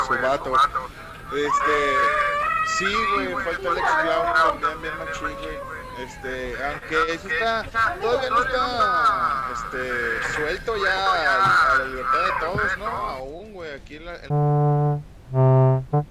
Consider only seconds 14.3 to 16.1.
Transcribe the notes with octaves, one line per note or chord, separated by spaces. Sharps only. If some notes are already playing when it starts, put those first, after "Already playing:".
Already playing: D3
C3
D3